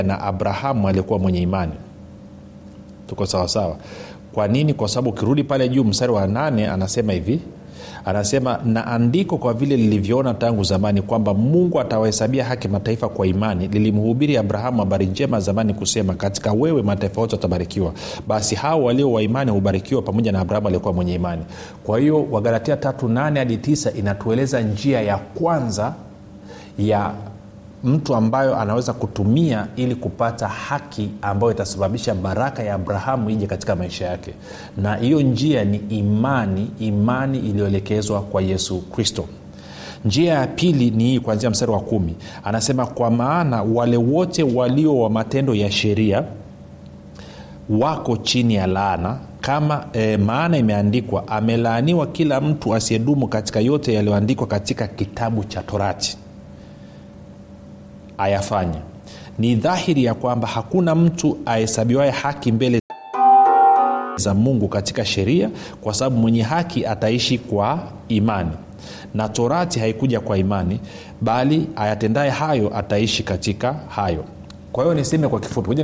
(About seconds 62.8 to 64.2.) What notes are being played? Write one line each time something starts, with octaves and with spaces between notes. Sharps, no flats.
A5
B3 C4 G4 B4
C#4 F4 A4 A#4
B3 C#4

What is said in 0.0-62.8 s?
na abrahamu aliyekuwa mwenye imani. Tuko sawasawa kwa nini? Kwa sababu ukirudi pale juu mstari wa nane anasema hivi anasema na andiko kwa vile lilivyoona tangu zamani kwamba mungu atawahesabia haki mataifa kwa imani lilimhubiri abrahamu habari njema zamani kusema katika wewe mataifa yote watabarikiwa basi hao walio waimani hubarikiwa pamoja na abrahamu aliyekuwa mwenye imani. Kwa hiyo wagalatia tatu nane hadi 9 inatueleza njia ya kwanza ya mtu ambayo anaweza kutumia ili kupata haki ambayo itasababisha baraka ya abrahamu ije katika maisha yake. Na hiyo njia ni imani imani iliyoelekezwa kwa yesu kristo. Njia ya pili ni hii kuanzia mstari wa kumi. Anasema kwa maana wale wote walio wa matendo ya sheria wako chini ya laana kama e, maana imeandikwa amelaaniwa kila mtu asiyedumu katika yote yaliyoandikwa katika kitabu cha torati ayafanye. Ni dhahiri ya kwamba hakuna mtu ahesabiwaye haki mbele